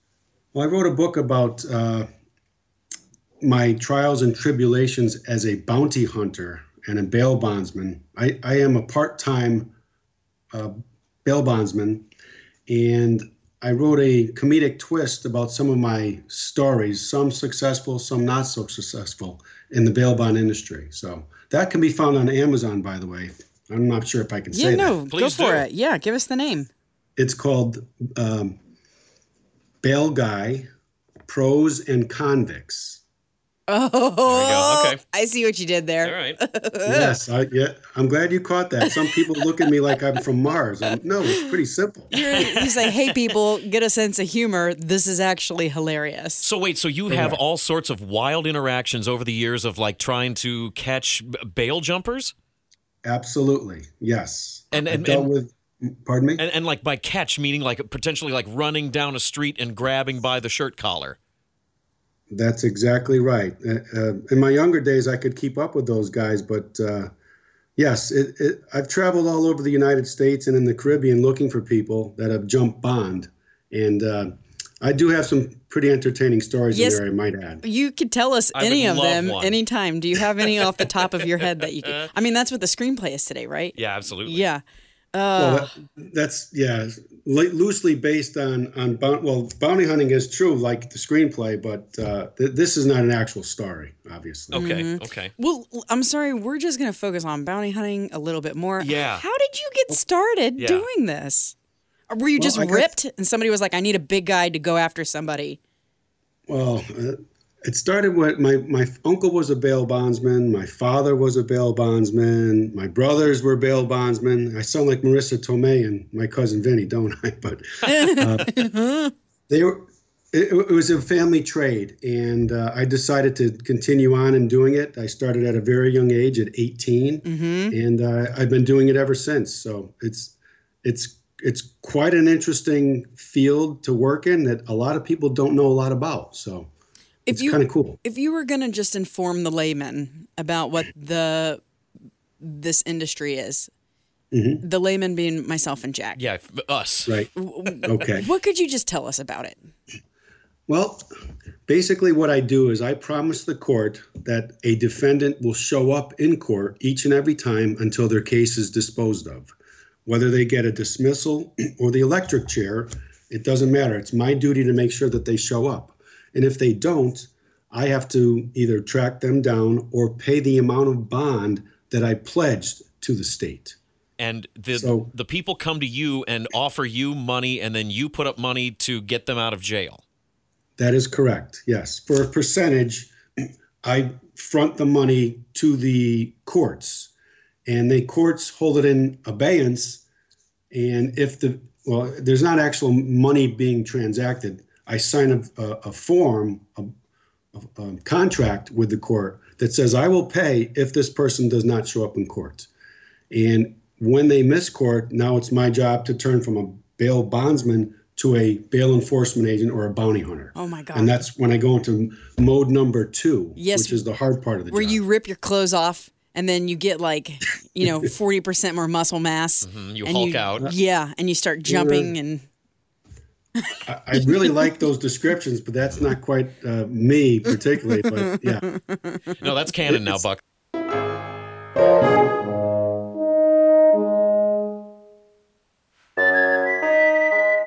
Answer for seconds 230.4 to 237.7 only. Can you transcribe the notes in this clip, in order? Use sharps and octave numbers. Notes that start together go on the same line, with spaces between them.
E4
G#1 G#4 E6
F3 A#4 C5 C#5 D#5
B2 D4 G#4
G#2
D#4
G#3
F#2 A6
G#6
B6
D#4
G#3